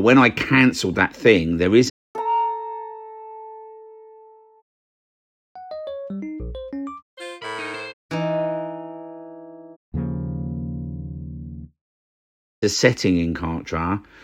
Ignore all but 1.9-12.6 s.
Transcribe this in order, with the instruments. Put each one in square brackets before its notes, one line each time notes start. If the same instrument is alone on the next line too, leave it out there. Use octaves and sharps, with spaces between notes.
[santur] A4 A#5
[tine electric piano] F#5
D#5
C#5
G3
D#4
A#1
C5
C#4
D6
[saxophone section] F4 C5
[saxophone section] A2 A#4 [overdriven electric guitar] B5
[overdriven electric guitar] D#4
C5
[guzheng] E3 D#4
[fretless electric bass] D#2 C#3 F3 A#3